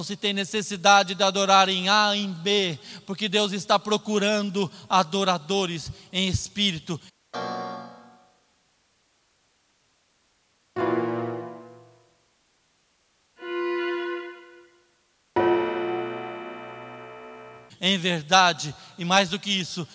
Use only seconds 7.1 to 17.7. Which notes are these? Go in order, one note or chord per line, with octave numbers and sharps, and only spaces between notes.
F#2 B2 F3 A#3 D5 G5
A#2 E3 F4 F#4
F4 B4
B1 A3 F4 C#5 F#5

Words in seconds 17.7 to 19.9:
em verdade, e mais do que isso,